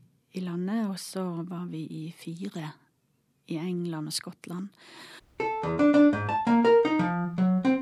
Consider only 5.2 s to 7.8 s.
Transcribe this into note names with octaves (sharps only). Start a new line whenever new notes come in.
A4
E2
D4
D4
G#2
A5
A#3
A#4
D#4
F3
F#3
C4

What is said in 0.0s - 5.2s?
i landet, og så var vi i fire i England og Skottland.